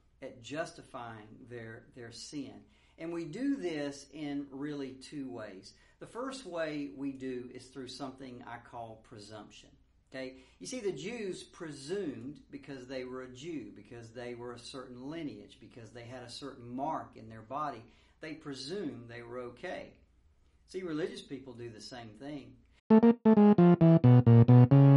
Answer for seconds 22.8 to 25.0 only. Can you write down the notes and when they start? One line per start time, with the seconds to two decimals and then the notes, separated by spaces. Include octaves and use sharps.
22.90 A3
23.03 A#3
23.25 A3
23.37 G#3
23.58 F3
23.81 E3
24.04 B2
24.26 A#2
24.48 B2
24.71 C#3